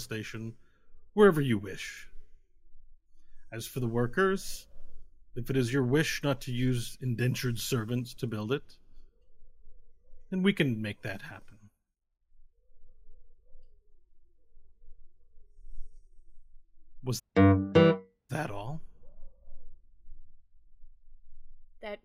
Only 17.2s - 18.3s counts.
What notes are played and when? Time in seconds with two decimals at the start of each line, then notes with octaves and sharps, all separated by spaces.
17.36 G2
17.75 E3 G3